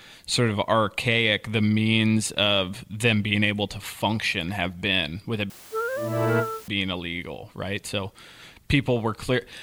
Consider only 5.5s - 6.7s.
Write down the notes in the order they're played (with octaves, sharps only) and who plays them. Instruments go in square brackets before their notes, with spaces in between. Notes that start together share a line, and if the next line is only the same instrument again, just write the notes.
[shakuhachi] A4
A#4
C5
[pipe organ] A#2 A3 E4 [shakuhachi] D5
[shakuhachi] D5
A#4
A4